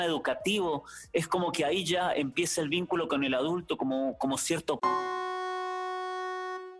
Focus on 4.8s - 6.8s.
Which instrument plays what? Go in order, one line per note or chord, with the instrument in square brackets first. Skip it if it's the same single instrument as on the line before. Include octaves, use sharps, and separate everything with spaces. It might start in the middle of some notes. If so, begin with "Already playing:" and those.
[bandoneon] F#4 [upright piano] C6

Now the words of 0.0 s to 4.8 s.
educativo, es como que ahí ya empieza el vínculo con el adulto como, como cierto